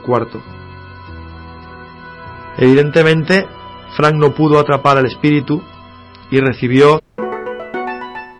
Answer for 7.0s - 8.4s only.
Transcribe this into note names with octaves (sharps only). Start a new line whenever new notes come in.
A3 F#4 B4
A4
B4
E5
B3 F#4 F#5
A5
B5
A5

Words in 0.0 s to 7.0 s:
cuarto. Evidentemente, Frank no pudo atrapar al espíritu y recibió